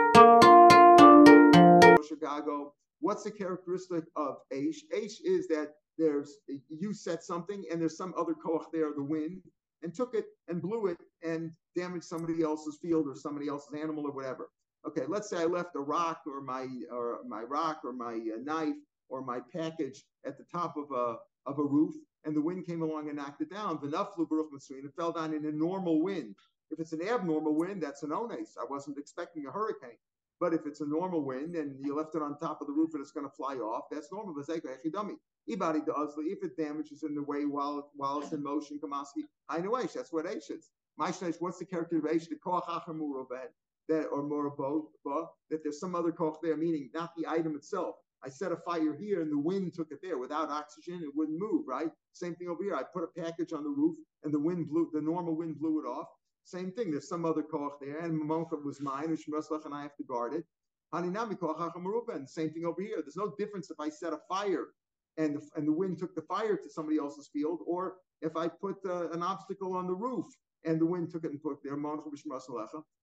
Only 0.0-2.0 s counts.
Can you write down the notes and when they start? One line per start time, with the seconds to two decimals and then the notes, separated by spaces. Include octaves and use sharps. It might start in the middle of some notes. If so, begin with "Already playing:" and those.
Already playing: A#4
0.15 A#3
0.42 F4
0.70 F4
0.98 D4
1.26 A#4
1.53 F3
1.82 A#4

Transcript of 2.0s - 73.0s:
What's the characteristic of Aish? Aish is that there's you set something and there's some other koach there, the wind, and took it and blew it and damaged somebody else's field or somebody else's animal or whatever. Okay, let's say I left a rock or my or my rock or my uh, knife or my package at the top of a of a roof, and the wind came along and knocked it down. It fell down in a normal wind. If it's an abnormal wind, that's an ones. I wasn't expecting a hurricane. But if it's a normal wind and you left it on top of the roof and it's going to fly off, that's normal. But if it damages in the way while while it's in motion, kamaski, ainuesh, that's what Aish is. What's the character of Aish? The koach that or more both, that there's some other koach there, meaning not the item itself. I set a fire here and the wind took it there. Without oxygen, it wouldn't move, right? Same thing over here. I put a package on the roof and the wind blew, the normal wind blew it off. Same thing. There's some other koch there, and Mamoncha was mine, which and I have to guard it. And same thing over here. There's no difference if I set a fire and the, and the wind took the fire to somebody else's field, or if I put uh, an obstacle on the roof and the wind took it and put it there.